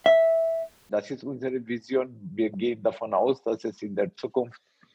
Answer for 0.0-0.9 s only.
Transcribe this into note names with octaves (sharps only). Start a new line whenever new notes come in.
E5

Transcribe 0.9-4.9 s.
Das ist unsere Vision. Wir gehen davon aus, dass es in der Zukunft